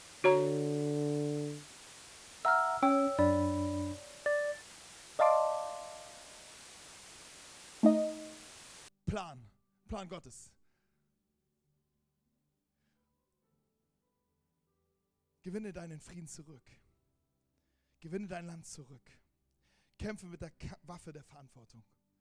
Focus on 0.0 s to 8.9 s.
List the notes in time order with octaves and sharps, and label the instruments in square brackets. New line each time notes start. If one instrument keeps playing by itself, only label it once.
[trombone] D3 [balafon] F#4 C#5 A#5
[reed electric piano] E5 F#5 A#5 [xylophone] E6 F6
[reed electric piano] C#4 [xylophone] C#5 G5 E6
[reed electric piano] F#2 D4 B5 [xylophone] D5
[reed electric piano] D5 [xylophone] A6
[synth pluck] D5 D#5 F5 A5 C6 D6
[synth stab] A3 D#4 D#5